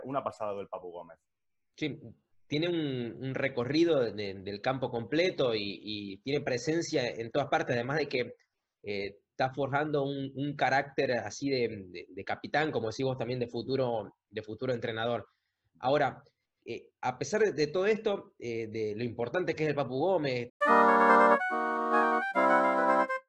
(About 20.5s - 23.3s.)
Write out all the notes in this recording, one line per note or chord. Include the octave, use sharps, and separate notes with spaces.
D5
G3 A#3 D4 D#5
C#5
C#5
C5
C5
C#5
F#5
A#3 D#4 F#4
G#5
G5
F#5
G5
G3 C4 E4 F5
F#5
F5
B4
C5
C5
C5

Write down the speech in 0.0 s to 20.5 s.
Una pasada del Papu Gómez. Sí, tiene un, recorrido del campo completo y, tiene presencia en todas partes, además de que eh, está forjando un, carácter así de, capitán, como decimos también de futuro, de futuro entrenador. Ahora, eh, a pesar de, todo esto, eh, de lo importante que es el Papu Gómez,